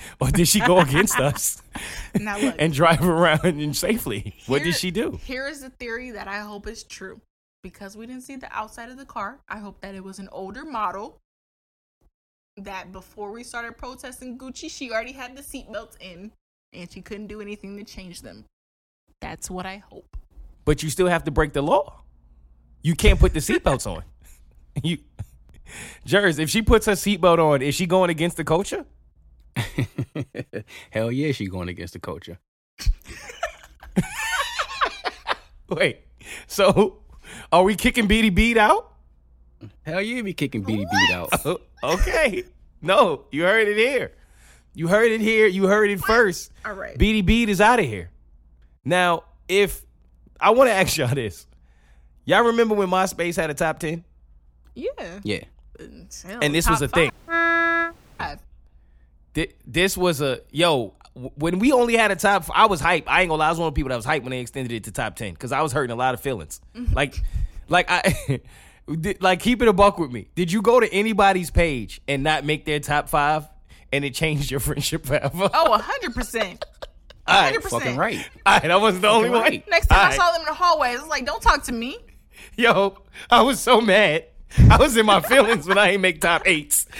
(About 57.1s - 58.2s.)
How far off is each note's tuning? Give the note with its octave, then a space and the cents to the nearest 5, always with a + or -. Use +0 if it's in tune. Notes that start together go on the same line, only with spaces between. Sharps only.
E4 +25